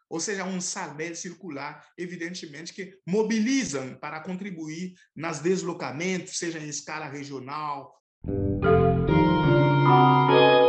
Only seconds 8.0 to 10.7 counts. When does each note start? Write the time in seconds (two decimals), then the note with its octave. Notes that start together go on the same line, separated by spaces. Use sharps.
8.24 E1 G2
8.62 F1 G4 A4 F5
9.08 D#3 F3 G3 A#4 C6
9.44 C#3 D4 F4 D5
9.85 C4 F#4 F#5 B5 D#6
10.28 C#4 F#4 A4 B4 D#5 G#5 A5